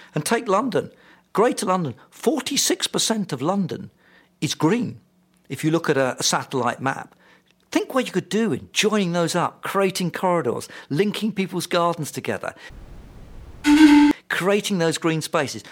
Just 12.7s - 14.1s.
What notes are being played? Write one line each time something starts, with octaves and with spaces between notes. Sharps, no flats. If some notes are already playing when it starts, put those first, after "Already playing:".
D4
D#4
D4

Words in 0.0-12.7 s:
And take London, Greater London, 46% of London is green. If you look at a, a satellite map, Think what you could do in joining those up, creating corridors, linking people's gardens together,